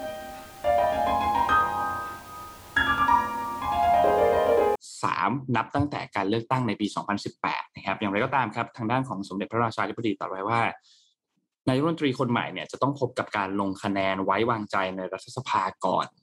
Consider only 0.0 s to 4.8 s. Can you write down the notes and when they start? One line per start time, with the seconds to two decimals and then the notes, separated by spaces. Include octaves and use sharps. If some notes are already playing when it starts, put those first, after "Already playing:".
Already playing: D#5 G5
0.64 D5 F5
0.78 D#5 G5
0.92 F5 G#5
1.06 G#5 C6
1.21 G#5 C6
1.35 G5 A#5
1.49 D#6 G6
2.76 F6 G#6
2.87 D6 F6
2.98 D6 F6
3.08 A#5 D6
3.62 G#5 C6
3.72 F5 G#5
3.83 F5 G#5
3.94 D#5 G5
4.04 G#4 C5
4.18 A#4 D5
4.32 C5 D#5
4.46 A#4 D5
4.57 G#4 C5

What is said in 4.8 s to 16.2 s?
3 นับตั้งแต่การเลือกตั้งในปี 2018 นะครับ อย่างไรก็ตามครับ ทางด้านของสมเด็จพระราชาธิบดีตรัสไว้ว่า นายกรัฐมนตรีคนใหม่เนี่ยจะต้องพบกับการลงคะแนนไว้วางใจในรัฐสภาก่อน